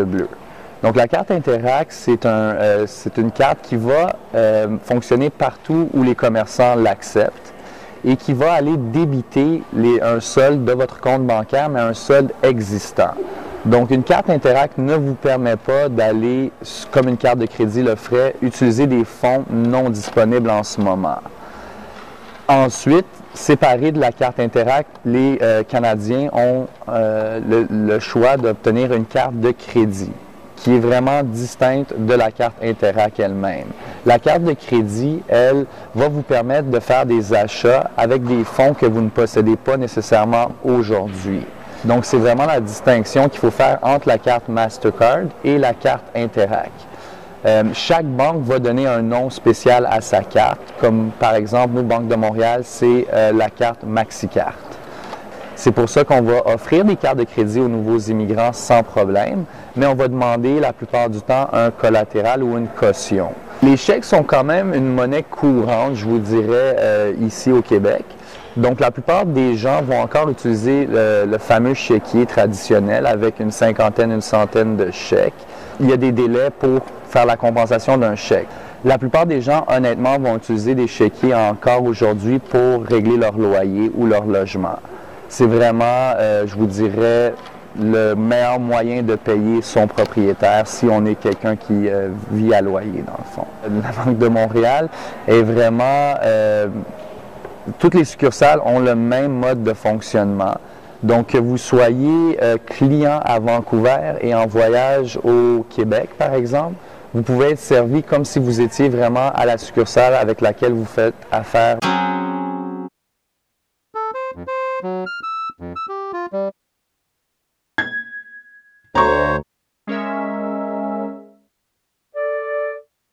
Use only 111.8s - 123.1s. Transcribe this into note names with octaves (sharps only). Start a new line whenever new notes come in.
F#3 C4 C#4 F#4 G#4
A4
C5
F2
C5
F#3
F6
E6
F2
E6
G4
F4
G3
G#6
D2 C5 C#5 A#5 C#6
G#3 C#4 A#4 E5
A4 D5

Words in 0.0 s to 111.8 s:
bleue. Donc la carte Interac, c'est un, euh, une carte qui va euh, fonctionner partout où les commerçants l'acceptent et qui va aller débiter un solde de votre compte bancaire, mais un solde existant. Donc, une carte Interact ne vous permet pas d'aller, comme une carte de crédit le ferait, utiliser des fonds non disponibles en ce moment. Ensuite, séparé de la carte Interact, les euh, Canadiens ont euh, le, choix d'obtenir une carte de crédit qui est vraiment distincte de la carte Interact elle-même. La carte de crédit, elle, va vous permettre de faire des achats avec des fonds que vous ne possédez pas nécessairement aujourd'hui. Donc, c'est vraiment la distinction qu'il faut faire entre la carte Mastercard et la carte Interac. Euh, chaque banque va donner un nom spécial à sa carte, comme par exemple, nous, Banque de Montréal, c'est euh, la carte MaxiCard. C'est pour ça qu'on va offrir des cartes de crédit aux nouveaux immigrants sans problème, mais on va demander la plupart du temps un collatéral ou une caution. Les chèques sont quand même une monnaie courante, je vous dirais, euh, ici au Québec. Donc, la plupart des gens vont encore utiliser le, fameux chéquier traditionnel avec une cinquantaine, une centaine de chèques. Il y a des délais pour faire la compensation d'un chèque. La plupart des gens, honnêtement, vont utiliser des chéquiers encore aujourd'hui pour régler leur loyer ou leur logement. C'est vraiment, euh, je vous dirais, le meilleur moyen de payer son propriétaire si on est quelqu'un qui euh, vit à loyer, dans le fond. La Banque de Montréal est vraiment... Euh, toutes les succursales ont le même mode de fonctionnement. Donc, que vous soyez euh, client à Vancouver et en voyage au Québec, par exemple, vous pouvez être servi comme si vous étiez vraiment à la succursale avec laquelle vous faites affaire